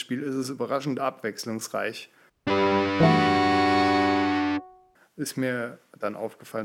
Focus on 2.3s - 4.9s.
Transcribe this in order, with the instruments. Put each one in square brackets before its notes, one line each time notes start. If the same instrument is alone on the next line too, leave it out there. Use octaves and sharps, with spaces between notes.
[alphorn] G3 [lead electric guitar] D4 B4
[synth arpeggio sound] E3 A3 [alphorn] G3 [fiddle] F#4